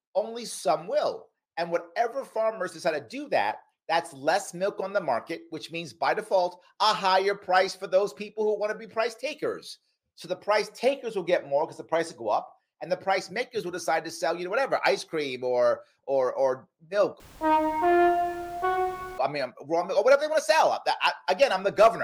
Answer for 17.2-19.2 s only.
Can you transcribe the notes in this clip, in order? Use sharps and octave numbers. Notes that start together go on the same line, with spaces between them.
D#4
F4
F#4